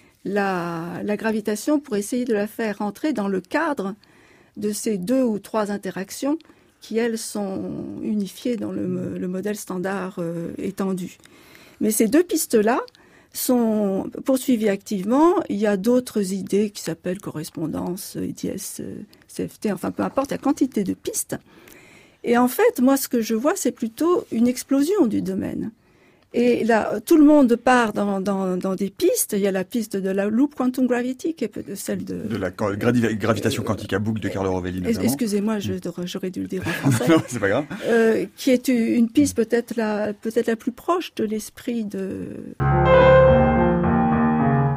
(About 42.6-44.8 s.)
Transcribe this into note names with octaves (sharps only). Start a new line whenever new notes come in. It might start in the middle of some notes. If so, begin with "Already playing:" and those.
Already playing: C#2
F3
C5
B4
C#2 C5
D#2
F3
D#2
D#2
C#3